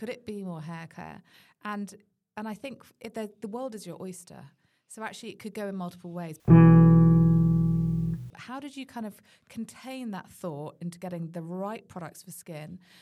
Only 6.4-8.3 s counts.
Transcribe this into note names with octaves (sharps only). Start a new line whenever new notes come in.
B1 E3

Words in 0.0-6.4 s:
Could it be more hair care? And and I think the, the world is your oyster. So actually, it could go in multiple ways.